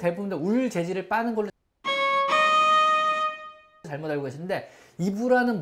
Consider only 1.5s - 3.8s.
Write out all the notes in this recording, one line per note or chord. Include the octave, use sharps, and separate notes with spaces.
C#5
D#5